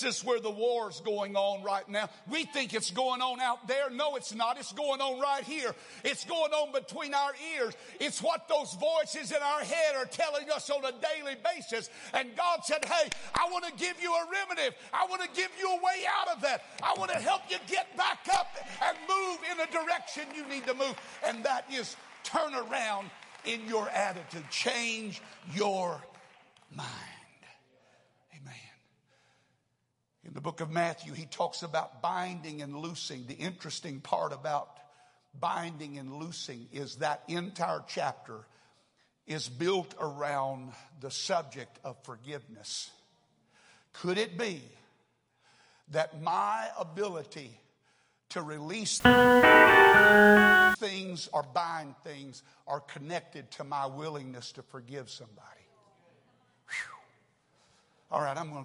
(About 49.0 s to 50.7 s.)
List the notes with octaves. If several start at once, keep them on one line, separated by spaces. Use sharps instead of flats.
B3
D#4 F#4 G4 A4 B4
F#4 G4 A#4 A5
G#3 F#6
F#4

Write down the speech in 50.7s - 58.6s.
things or bind things are connected to my willingness to forgive somebody? All right, I'm going